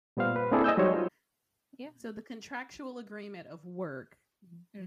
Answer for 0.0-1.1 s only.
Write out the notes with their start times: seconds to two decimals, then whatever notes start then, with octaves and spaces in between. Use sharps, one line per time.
0.17 A#2 G3 B3 C5 F5
0.36 B4
0.51 A#3 C4 D4 E4 G#4 A4
0.64 D#5 G#5 E6 G6
0.77 F#3 G3 D#4 C5 C#5
0.93 F4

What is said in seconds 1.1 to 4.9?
Yeah. So the contractual agreement of work mm-hmm.